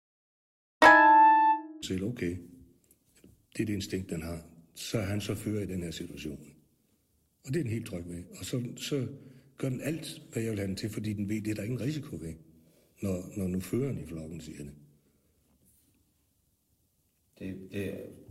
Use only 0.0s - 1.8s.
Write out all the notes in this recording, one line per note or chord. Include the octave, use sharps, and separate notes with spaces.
D#4 E4 G#5 A5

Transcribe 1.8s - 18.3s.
selv, okay, det er det instinkt, den har. Så er han så fører i den her situation. Og det er den helt tryg ved. Og så, så gør den alt, hvad jeg vil have den til, fordi den ved, det er der ingen risiko ved, når, når nu føreren i flokken siger det. Det, det,